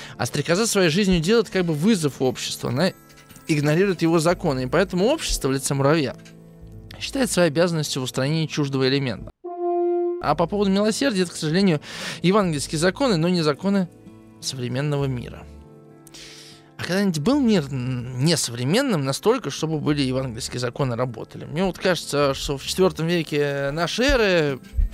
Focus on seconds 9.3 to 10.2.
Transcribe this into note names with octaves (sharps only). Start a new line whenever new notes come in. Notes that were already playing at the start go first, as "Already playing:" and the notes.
F4